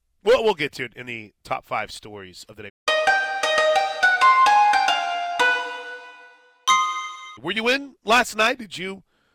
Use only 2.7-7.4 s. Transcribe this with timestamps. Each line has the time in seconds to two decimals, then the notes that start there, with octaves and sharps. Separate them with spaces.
2.88 D#5
3.07 G5
3.43 D#5
3.58 D#5
3.76 G5
4.03 F#5
4.21 C6
4.46 G#5
4.73 G5
4.88 F5
5.39 B4
6.68 C6 D#6 C7